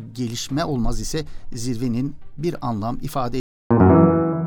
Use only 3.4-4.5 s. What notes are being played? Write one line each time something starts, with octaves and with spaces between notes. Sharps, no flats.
A#2
F#2
E3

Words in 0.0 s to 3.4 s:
gelişme olmaz ise zirvenin bir anlam ifade